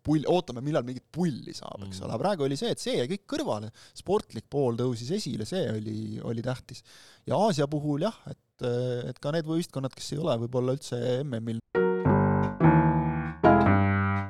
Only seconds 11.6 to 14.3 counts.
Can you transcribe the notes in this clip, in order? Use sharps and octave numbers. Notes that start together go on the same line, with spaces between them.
F#3 A#4
G1 G3
D#2 E3
F1 G#3 E4 D#5 F5 F6
G2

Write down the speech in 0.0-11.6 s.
pull, ootame, millal mingit pulli saab, eks mm. ole, praegu oli see, et see jäi kõik kõrvale, sportlik pool tõusis esile, see oli, oli tähtis. ja Aasia puhul jah, et et ka need võistkonnad, kes ei ole võib-olla üldse MM-il